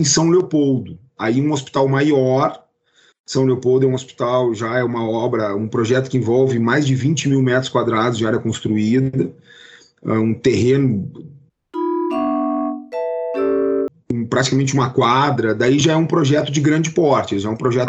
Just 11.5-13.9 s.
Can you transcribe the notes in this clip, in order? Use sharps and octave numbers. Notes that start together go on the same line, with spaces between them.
D#4 F4 B5
B3 D4 E5 F#5 C#6
B4 E5 A5
C#4 G4 A4 D5 E6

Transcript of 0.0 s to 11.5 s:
São Leopoldo. Aí um hospital maior. São Leopoldo é um hospital, já é uma obra, um projeto que envolve mais de 20 mil metros quadrados de área construída, uh, um terreno